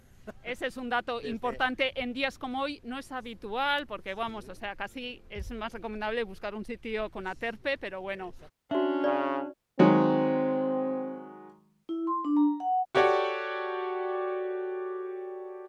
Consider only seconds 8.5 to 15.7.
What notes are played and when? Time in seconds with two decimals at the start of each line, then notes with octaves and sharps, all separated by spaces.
8.71 C#4 D4 F#4 E5
9.04 C#3 D5
9.79 D#3 F#3 G#3 C4
11.89 E4
12.07 C6
12.25 D4
12.37 A#5
12.60 F#5
12.95 F#4 G4 A4 C#5 D5 F#5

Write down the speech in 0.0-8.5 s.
Ese es un dato Desde- importante en días como hoy, no es habitual porque vamos, o sea, casi es más recomendable buscar un sitio con aterpe, pero bueno,